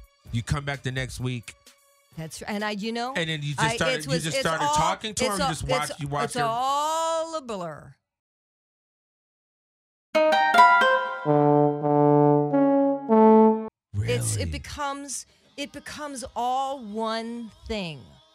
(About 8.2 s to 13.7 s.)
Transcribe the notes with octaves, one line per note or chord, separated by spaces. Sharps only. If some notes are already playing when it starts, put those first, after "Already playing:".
D#4
G5 A#5
F5 B5
C5
D3
D3
C#4
A3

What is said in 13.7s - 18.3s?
really. It's it becomes it becomes all one thing.